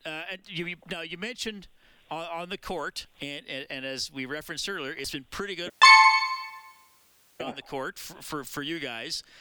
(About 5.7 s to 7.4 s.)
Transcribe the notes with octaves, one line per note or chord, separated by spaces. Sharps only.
A5 C6 C#7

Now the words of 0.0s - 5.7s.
Uh, and you, now you mentioned on, on the court, and, and, and, as we referenced earlier, it's been pretty good